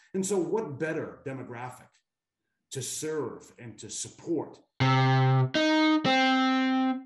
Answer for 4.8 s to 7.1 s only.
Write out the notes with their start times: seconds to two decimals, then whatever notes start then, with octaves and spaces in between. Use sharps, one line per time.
4.81 C3
5.55 D#4
6.06 C4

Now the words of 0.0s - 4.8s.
And so, what better demographic to serve and to support